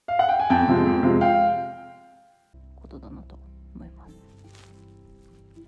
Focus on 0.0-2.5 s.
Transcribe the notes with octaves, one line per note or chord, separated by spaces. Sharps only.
F5
F#5
G5
G#5
F2 G5 A5
C3 F3 G#3
F2
C3 F3 G#3
F5 G5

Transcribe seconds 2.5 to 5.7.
ことだなと思います。